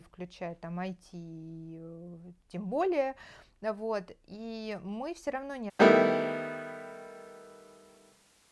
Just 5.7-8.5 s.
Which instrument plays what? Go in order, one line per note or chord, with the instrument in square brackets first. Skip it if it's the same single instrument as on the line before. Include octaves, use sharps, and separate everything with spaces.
[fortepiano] D#3 G3 A3 B3 E4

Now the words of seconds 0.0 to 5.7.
включая там IT, э, тем более. Вот. И мы все равно не